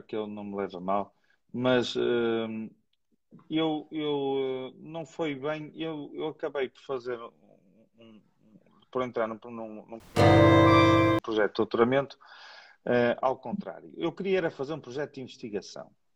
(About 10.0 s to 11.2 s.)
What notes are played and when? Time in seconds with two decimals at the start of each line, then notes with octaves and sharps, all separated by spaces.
10.16 G1 A#2 B3 E4 F4 C5 D5
10.66 D6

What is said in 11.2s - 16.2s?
projeto de doutoramento Uh, ao contrário, eu queria era fazer um projeto de investigação